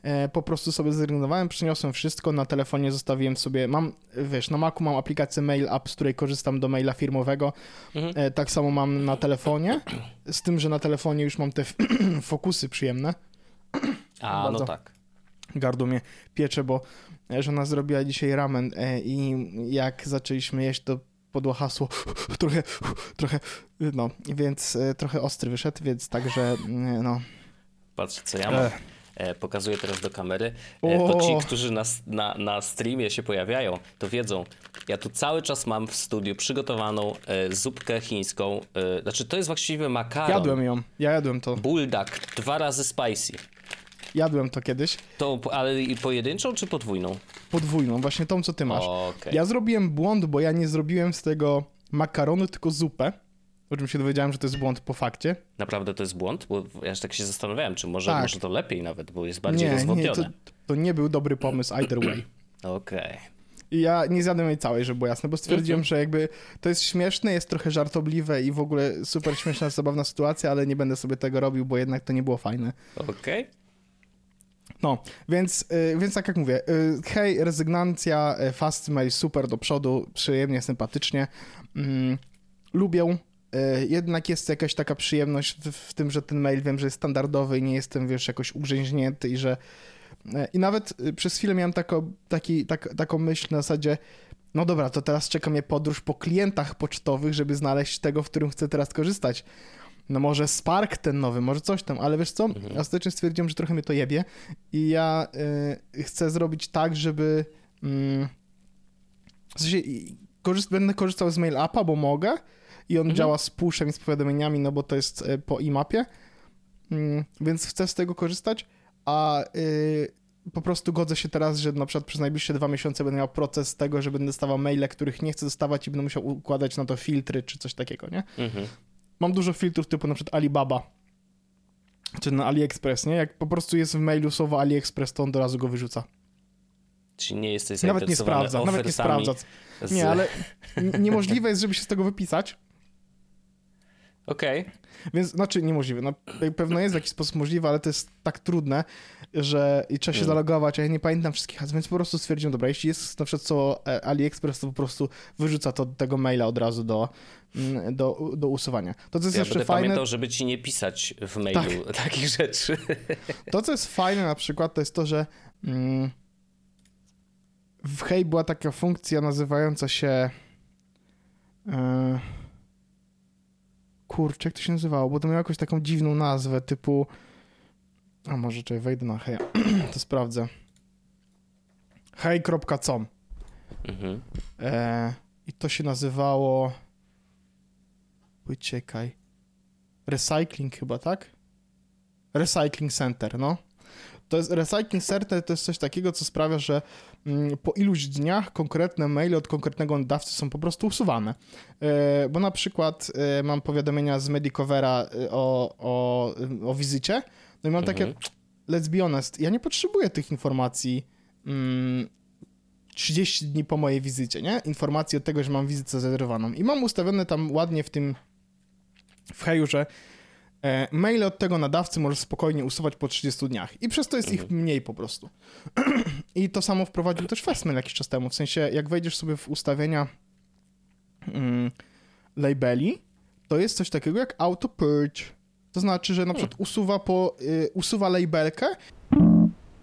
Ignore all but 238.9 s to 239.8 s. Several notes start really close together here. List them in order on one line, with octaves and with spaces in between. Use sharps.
C4 D4 F3 A3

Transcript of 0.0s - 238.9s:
po prostu sobie zrezygnowałem, przyniosłem wszystko, na telefonie zostawiłem sobie, mam, wiesz, na Macu mam aplikację Mail App, z której korzystam do maila firmowego, Mhm. e, tak samo mam na telefonie, z tym, że na telefonie już mam te fokusy przyjemne, A, Bardzo. no tak. gardło mnie piecze, bo e, żona zrobiła dzisiaj ramen e, i jak zaczęliśmy jeść, to podło hasło trochę, trochę, no, więc e, trochę ostry wyszedł, więc także, e, no. Patrz, co ja mam. E, pokazuję teraz do kamery. E, to ci, którzy na, na, na streamie się pojawiają, to wiedzą. Ja tu cały czas mam w studiu przygotowaną e, zupkę chińską. Znaczy, to jest właściwie makaron. Jadłem ją, ja jadłem to, Buldak, dwa razy spicy. jadłem to kiedyś, To, ale i pojedynczą czy podwójną? podwójną, właśnie tą, co ty masz. Okej. Ja zrobiłem błąd, bo ja nie zrobiłem z tego makaronu, tylko zupę, o czym się dowiedziałem, że to jest błąd po fakcie. Naprawdę to jest błąd? Bo ja tak się zastanawiałem, czy może, Tak. może to lepiej nawet, bo jest bardziej Nie, nie, to, to nie był dobry pomysł either way. Okej. I ja nie zjadłem jej całej, żeby było jasne, bo stwierdziłem, że jakby to jest śmieszne, jest trochę żartobliwe i w ogóle super śmieszna, zabawna sytuacja, ale nie będę sobie tego robił, bo jednak to nie było fajne. Okej. No, więc, y, więc tak jak mówię, y, hej, rezygnacja, y, fast mail, super do przodu, przyjemnie, sympatycznie. Mm, lubię. Y, Jednak jest jakaś taka przyjemność w, w tym, że ten mail wiem, że jest standardowy i nie jestem, wiesz, jakoś ugrzęźnięty i że... y, I nawet y, przez chwilę miałem tako, taki, tak, taką myśl na zasadzie, no dobra, to teraz czeka mnie podróż po klientach pocztowych, żeby znaleźć tego, w którym chcę teraz korzystać. No może Spark ten nowy, może coś tam, ale wiesz co, Mhm. ostatecznie stwierdziłem, że trochę mnie to jebie i ja y, chcę zrobić tak, żeby mm, w sensie, korzyst, będę korzystał z Mail Appa, bo mogę i on Mhm. działa z pushem i z powiadomieniami, no bo to jest y, po IMAPie, mm, więc chcę z tego korzystać, a y, po prostu godzę się teraz, że na przykład przez najbliższe dwa miesiące będę miał proces tego, że będę dostawał maile, których nie chcę dostawać i będę musiał układać na to filtry czy coś takiego, nie? Mhm. Mam dużo filtrów typu na przykład Alibaba, czy na AliExpress, nie? Jak po prostu jest w mailu słowo AliExpress, to on od razu go wyrzuca. Czyli nie jesteś Nawet nie sprawdza, nawet nie sprawdza. Nie, ale niemożliwe jest, żeby się z tego wypisać, Okej. więc, znaczy niemożliwe, no pewno jest w jakiś sposób możliwe, ale to jest tak trudne, że i trzeba się Mm. zalogować, a ja nie pamiętam wszystkich hasł, więc po prostu stwierdziłem, dobra, jeśli jest na przykład co e, AliExpress, to po prostu wyrzuca to tego maila od razu do, mm, do, do usuwania. To, co jest Ja jeszcze będę fajne, pamiętał, żeby ci nie pisać w mailu takich rzeczy. To, co jest fajne na przykład, to jest to, że mm, w Hej była taka funkcja nazywająca się. E, kurczę, jak to się nazywało? Bo to miało jakąś taką dziwną nazwę, typu. A może czekaj, wejdę na Heja, to sprawdzę. Hej.com. Mhm. E, I to się nazywało. Uciekaj. Recycling chyba, tak? Recycling Center, no. To jest Recycling Center to jest coś takiego, co sprawia, że mm, po iluś dniach konkretne maile od konkretnego nadawcy są po prostu usuwane. E, bo na przykład e, mam powiadomienia z Medicovera e, o, o, o wizycie, no i mam takie, Mhm. let's be honest, ja nie potrzebuję tych informacji mm, 30 dni po mojej wizycie, nie? Informacji od tego, że mam wizytę zarezerwowaną. I mam ustawione tam ładnie w tym w heju, że e, maile od tego nadawcy możesz spokojnie usuwać po 30 dniach. I przez to jest ich mniej po prostu. I to samo wprowadził też Fastmail jakiś czas temu. W sensie, jak wejdziesz sobie w ustawienia mm, labeli, to jest coś takiego jak auto purge. To znaczy, że na przykład usuwa, po, y, usuwa labelkę,